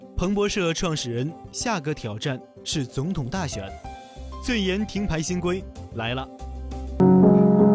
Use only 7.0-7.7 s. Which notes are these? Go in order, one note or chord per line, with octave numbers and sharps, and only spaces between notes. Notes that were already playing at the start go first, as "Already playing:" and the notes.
Already playing: C#3 F#3
G#3
G#3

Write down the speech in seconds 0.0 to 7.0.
彭博社创始人下个挑战是总统大选。最严停牌新规来了。